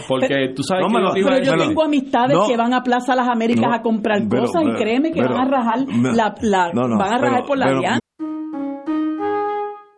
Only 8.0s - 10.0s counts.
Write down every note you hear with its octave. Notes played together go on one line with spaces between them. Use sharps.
D#4
C#4
D#4
G#4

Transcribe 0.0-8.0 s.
Porque Pero- tú sabes No que yo Pero yo tengo amistades No. que van a Plaza Las Américas No, a comprar pero- cosas pero- y créeme que pero- van a rajar me- la, la- no, no, van a rajar pero- por la pero alianza.